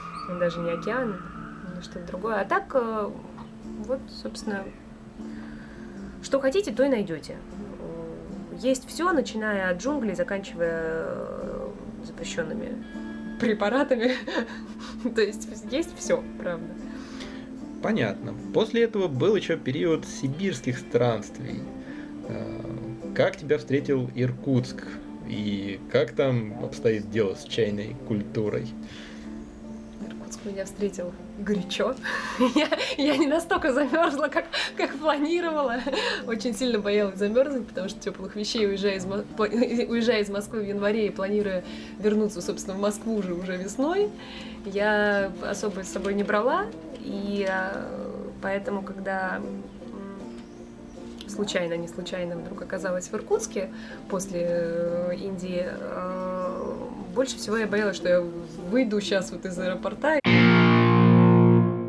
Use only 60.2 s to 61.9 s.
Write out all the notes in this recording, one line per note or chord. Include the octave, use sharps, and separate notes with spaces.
A#2 F3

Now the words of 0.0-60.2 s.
Даже не океан, что-то другое. А так, э, вот, собственно, что хотите, то и найдете. Есть все, начиная от джунглей, заканчивая э, запрещенными препаратами. То есть есть все, правда. Понятно. После этого был еще период сибирских странствий. Э, как тебя встретил Иркутск? И как там обстоит дело с чайной культурой? Меня встретил горячо. я, я не настолько замерзла, как, как планировала. Очень сильно боялась замерзнуть, потому что теплых вещей, уезжая из, уезжая из Москвы в январе и планируя вернуться, собственно, в Москву уже, уже весной, я особо с собой не брала. И а, поэтому, когда случайно, не случайно вдруг оказалась в Иркутске после э, Индии, э, больше всего я боялась, что я выйду сейчас вот из аэропорта